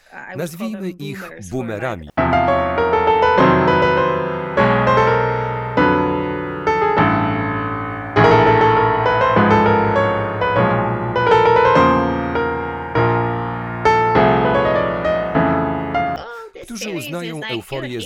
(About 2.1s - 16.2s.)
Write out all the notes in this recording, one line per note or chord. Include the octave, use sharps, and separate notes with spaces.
E2 C3 F3 E5
F5
C#5
A#4
A4
A4
B4
F2 C3 D#3 F#3 C5
B4
B4
C5
B1 B2 G#3 C#5
C5
A4
A#4
F2 D3 F#3 B4
A4
G#4
A1 G2 E3 A3 A4
A#1 A2 E3 G#4
A#4
A4
A4
A4
A#4
B4
C5
A1 G#2 F3 G#3 B4
A4
A#4
C#5
B4
B1 A#2 F3 G#3 C#5
B4
A#4
A4
A#4
B4
C5
E2 C#3 F3 A#3 C5
A#4
A#1 A#2 F3 A#4
A4
C2 C3 F3 A3 G#4
B4
C#5
D#5
D5
D#5
F2 C#3 E3 A3
F5